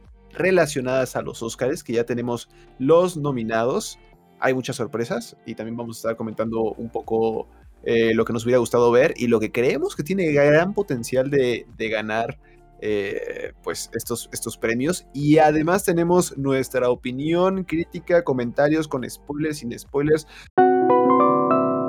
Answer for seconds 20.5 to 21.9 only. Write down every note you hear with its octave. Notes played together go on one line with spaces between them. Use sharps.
C4 F#4 F#5
E4
B4 B5
C4 C6
D5 D6
D3
C4 E5 E6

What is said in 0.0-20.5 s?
relacionadas a los Oscars, que ya tenemos los nominados. Hay muchas sorpresas y también vamos a estar comentando un poco eh, lo que nos hubiera gustado ver y lo que creemos que tiene gran potencial de ganar eh, pues estos, estos premios. Y además tenemos nuestra opinión, crítica, comentarios con spoilers, sin spoilers,